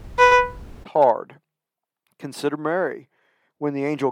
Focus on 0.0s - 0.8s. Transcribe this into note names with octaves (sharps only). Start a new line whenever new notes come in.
B4